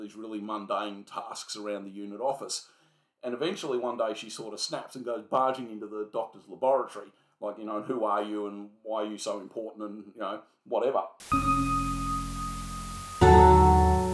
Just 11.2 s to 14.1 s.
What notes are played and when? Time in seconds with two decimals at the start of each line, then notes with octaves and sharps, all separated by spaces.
11.32 F1 C#4 D#6
13.21 D#2 G#2 D3 D#3 F#3 A4 F#5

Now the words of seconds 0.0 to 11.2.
these really mundane tasks around the UNIT office. And eventually, one day, she sort of snaps and goes barging into the doctor's laboratory, like, you know, and who are you and why are you so important and, you know, whatever.